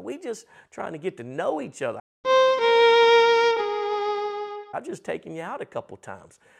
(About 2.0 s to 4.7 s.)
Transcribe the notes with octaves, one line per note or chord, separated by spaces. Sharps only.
C5
A#4
G#4